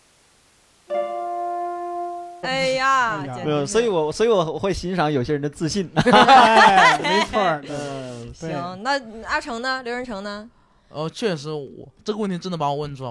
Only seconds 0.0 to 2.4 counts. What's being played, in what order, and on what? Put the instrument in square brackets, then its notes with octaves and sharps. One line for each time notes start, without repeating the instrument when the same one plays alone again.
[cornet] F4 [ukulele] D5 F5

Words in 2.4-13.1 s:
哎呀，哎呀没有，所以我所以我会欣赏有些人的自信。哎， 没错儿。嗯，行。那阿成呢？刘仁成呢？哦，确实我这个问题真的把我问住了。